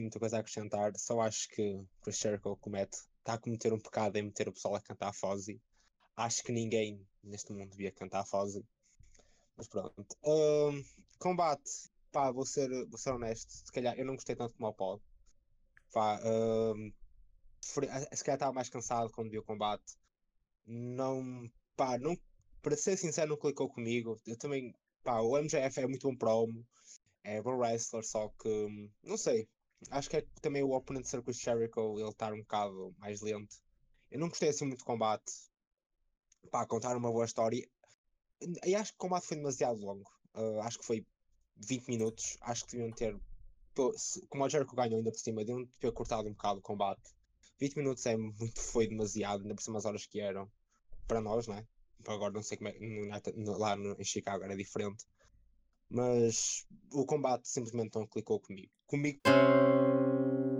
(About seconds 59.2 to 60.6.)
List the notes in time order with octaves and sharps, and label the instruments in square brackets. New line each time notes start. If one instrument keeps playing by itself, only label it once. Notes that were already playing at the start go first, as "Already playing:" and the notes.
[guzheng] C3 C#4 C5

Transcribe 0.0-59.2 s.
muita coisa a acrescentar. Só acho que o Chris Jericho comete, está a cometer um pecado em meter o pessoal a cantar Fozzy. Acho que ninguém neste mundo devia cantar Fozzy. Mas pronto. Ah, combate, pá, vou ser, vou ser honesto. Se calhar eu não gostei tanto como o Paul. Pá, preferi- ah, se calhar estava mais cansado quando vi o combate. Não, pá, não, para ser sincero, não clicou comigo. Eu também, pá, o MJF é muito bom promo é bom wrestler, só que hum, não sei. Acho que é também o oponente ser Chris Jericho ele estar um bocado mais lento. Eu não gostei assim muito do combate. Pá, contar uma boa história. E acho que o combate foi demasiado longo. Uh, acho que foi 20 minutos. Acho que deviam ter. Como o Jericho ganhou ainda por cima, deviam ter cortado um bocado o combate. 20 minutos é muito, foi demasiado, ainda por cima as horas que eram. Para nós, né? Agora não sei como é. no lá no- em Chicago era diferente mas o combate simplesmente não clicou comigo. Comigo